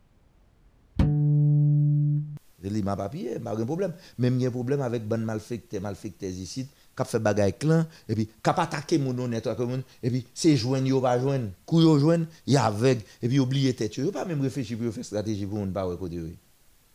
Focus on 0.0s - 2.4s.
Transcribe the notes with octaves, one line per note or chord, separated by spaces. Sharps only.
D3